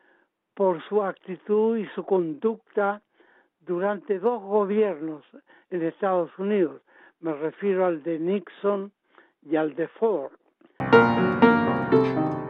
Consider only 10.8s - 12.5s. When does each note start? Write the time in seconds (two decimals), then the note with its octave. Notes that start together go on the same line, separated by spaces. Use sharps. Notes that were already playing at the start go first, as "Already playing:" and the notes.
Already playing: C2
10.93 A#2 A#4
11.17 F#3
11.42 A#3 A#4
11.67 C2
11.92 C3 A4
12.16 D#3